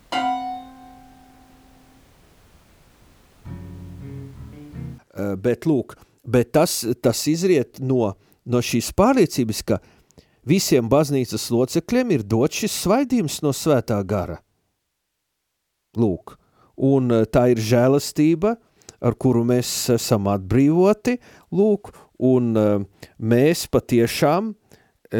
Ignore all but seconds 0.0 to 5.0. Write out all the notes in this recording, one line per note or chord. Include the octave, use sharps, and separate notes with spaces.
C4 F5 F#5 B5
G#1 F#2 C#3 F3
C2 F#2 C#3
D#1 C#2
D3
D#2 C3 E3 A#3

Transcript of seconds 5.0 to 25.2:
Eh, bet lūk, bet tas, tas izriet no, no šīs pārliecības, ka visiem baznīcas locekļiem ir dot šis svaidījums no svētā gara. Lūk, un eh, tā ir žēlastība, ar kuru mēs esam atbrīvoti, lūk, un eh, mēs patiešām